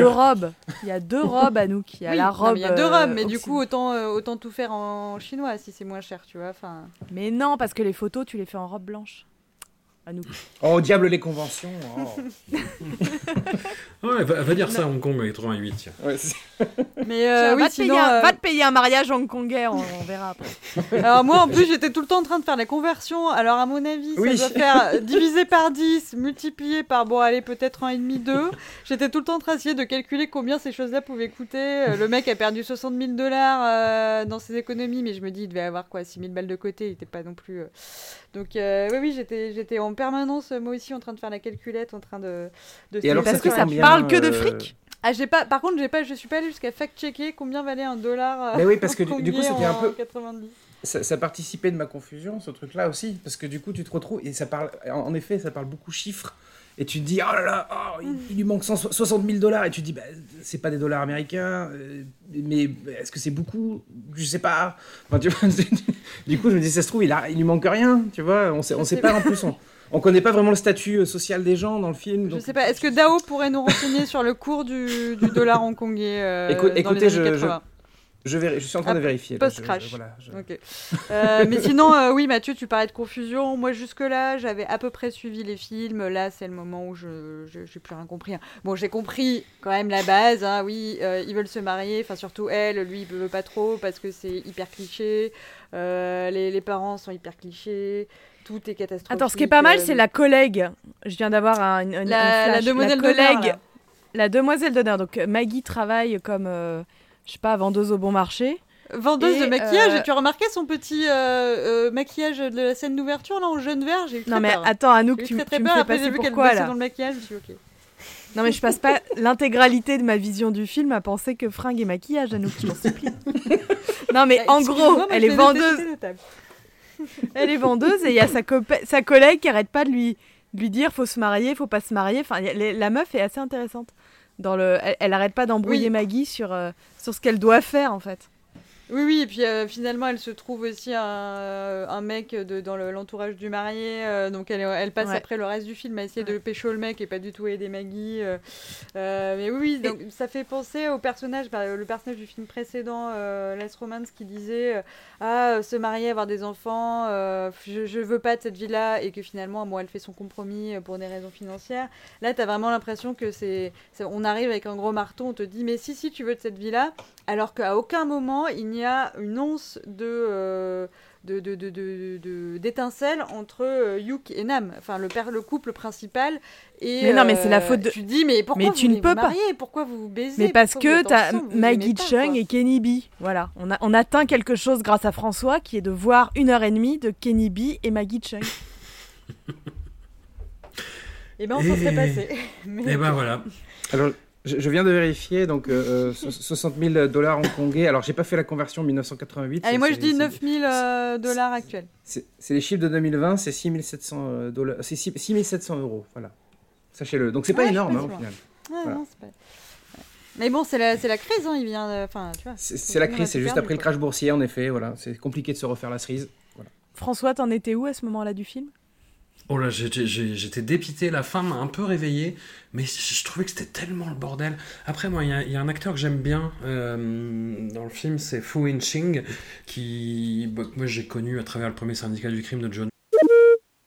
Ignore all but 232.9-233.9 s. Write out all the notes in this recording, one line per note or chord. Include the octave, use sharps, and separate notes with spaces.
A4
D#5
D#4
A#4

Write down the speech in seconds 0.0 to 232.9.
deux robes. Il y a deux robes à nous. Il y a Oui, la robe. il y a deux euh, robes, mais du coup, euh, autant tout faire en chinois si c'est moins cher, tu vois. Enfin, Mais non, parce que les photos, tu les fais en robe blanche. À nous. Oh, diable les conventions. oh. Ouais, va, va dire ça à Hong Kong en 88. tiens. Ouais, c'est- mais euh, Tiens, oui, va, te sinon. payer un, euh, va te payer un mariage hongkongais, on, on verra après. Alors moi en plus j'étais tout le temps en train de faire la conversion. Alors à mon avis Oui. ça doit faire divisé par 10, multiplié par bon allez peut-être un et demi 2. J'étais tout le temps en train d'essayer de calculer combien ces choses-là pouvaient coûter. Euh, Le mec a perdu 60 000 dollars euh, dans ses économies mais je me dis il devait avoir quoi 6 000 balles de côté, il était pas non plus... Donc euh, oui oui j'étais j'étais en permanence moi aussi en train de faire la calculette, en train de... de Et alors, Parce ça que ça combien, parle que de euh, fric. Ah j'ai pas par contre j'ai pas je suis pas allée jusqu'à fact-checker combien valait un dollar. euh, Mais oui, parce que du- du coup, c'était un peu- 90. ça, ça participait de ma confusion, ce truc-là aussi, parce que du coup, tu te retrouves et ça parle. En en effet, ça parle beaucoup chiffres. Et tu te dis, oh là là, oh, il, il lui manque 100 60 000 dollars. Et tu te dis, bah, c'est pas des dollars américains, euh, mais est-ce que c'est beaucoup? Je sais pas. Enfin, tu vois, du coup, je me dis, ça se trouve, il, a, il lui manque rien, tu vois. On sait, on sait pas en plus. On, on connaît pas vraiment le statut euh, social des gens dans le film. Je sais pas, est-ce que Dao pourrait nous renseigner sur le cours du, du dollar hongkongais euh, Écoute- dans écoutez, les je- années je- 80 je, vér- je suis en train Ah, de vérifier. là, je- Post-crash. voilà, je-. Euh, mais sinon, euh, oui, Mathieu, tu parlais de confusion. Moi, jusque-là, j'avais à peu près suivi les films. Là, c'est le moment où je j'ai plus rien compris. hein. Bon, j'ai compris quand même la base. hein. Oui, euh, ils veulent se marier. Enfin, surtout elle. Lui, il veut pas trop parce que c'est hyper cliché. Euh, les, les parents sont hyper clichés. Tout est catastrophique. Attends, ce qui est pas mal, euh, c'est la collègue. Je viens d'avoir un, une, une La- la flash. demoiselle collègue. d'honneur, là. La demoiselle d'honneur. Donc Maggie travaille comme, euh, je sais pas, vendeuse au bon marché. Vendeuse Et, de maquillage, euh, et tu as remarqué son petit euh, euh, maquillage de la scène d'ouverture là en jaune vert? J'ai eu très Non mais peur. attends, Anouk, tu, très, très tu me peur. fais Après, passer pourquoi bossait là dans le maquillage, je me suis ok. Non mais je passe pas l'intégralité de ma vision du film à penser que fringues et maquillage, Anouk, je t'en supplie. non mais Bah, en gros, moi, elle est vendeuse. Elle est vendeuse et il y a sa, sa collègue qui arrête pas de lui, de lui dire faut se marier, faut pas se marier. Enfin, la meuf est assez intéressante. Dans le, elle, elle arrête pas d'embrouiller Oui. Maggie sur, euh, sur ce qu'elle doit faire en fait. Oui, oui, et puis euh, finalement, elle se trouve aussi un, un mec de, dans le- l'entourage du marié, euh, donc elle, elle passe Ouais. après le reste du film à essayer de pécho le mec et pas du tout aider Maggie. euh, mais oui, donc, ça fait penser au personnage, bah, le personnage du film précédent, Last Romance, qui disait Ah, se marier, avoir des enfants, je, je veux pas de cette vie-là, et que finalement, bon, elle fait son compromis pour des raisons financières. Là, t'as vraiment l'impression que c'est, c'est- on arrive avec un gros marteau, on te dit Mais si, si, tu veux de cette vie-là, alors qu'à aucun moment il n'y a une once de, euh, de, de, de, de- de- d'étincelle entre euh, Yuk et Nam, enfin le père, le couple principal. Et, Mais non, mais c'est la euh, faute de- Tu dis, mais pourquoi Mais vous tu ne peux vous pas. Pourquoi vous vous baisez? Mais parce que t'as Maggie Chung quoi. et Kenny B. Voilà, on, a, on atteint quelque chose grâce à François qui est de voir une heure et demie de Kenny B et Maggie Chung. Eh ben, on s'en serait Et- passé. Mais Et ok. ben voilà. Alors, je, je viens de vérifier, donc euh, euh, so- 60 000 dollars hongkongais. Alors, j'ai pas fait la conversion 1988. Allez, c'est- moi je c'est- dis c'est- 9000 euh, dollars actuels. C'est c'est les chiffres de 2020, c'est 6700 euh, dollars, c'est 6 6700 euros, voilà. Sachez-le. Donc c'est pas Ouais, énorme hein, au final. Ouais, Voilà. non, c'est pas- Mais bon, c'est la, c'est la crise, hein, il vient. de- Enfin, tu vois. C'est c'est la crise, c'est tout juste après le crash boursier, en effet. Voilà, c'est compliqué de se refaire la cerise. Voilà. François, t'en étais où à ce moment-là du film? Oh là, j'étais dépité, la fin m'a un peu réveillé, mais je je trouvais que c'était tellement le bordel. Après, moi, il y, a- il y a un acteur que j'aime bien euh, dans le film, c'est Fu Winching, qui, bah, que moi j'ai connu à travers le premier syndicat du crime de John